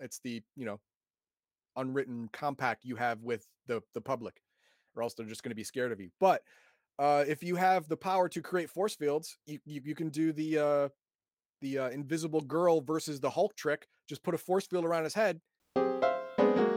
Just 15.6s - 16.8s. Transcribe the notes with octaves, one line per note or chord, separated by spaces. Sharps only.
C4 G4 G#4
C5 E5 F5
G#3 B3 C4 D4 G#4
G#3 A#3 F#4